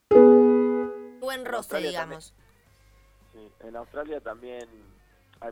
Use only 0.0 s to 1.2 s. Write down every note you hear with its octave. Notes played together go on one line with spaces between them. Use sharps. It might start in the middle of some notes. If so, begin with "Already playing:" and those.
B3 G#4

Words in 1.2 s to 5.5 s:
buen roce, digamos. sí, en Australia también hay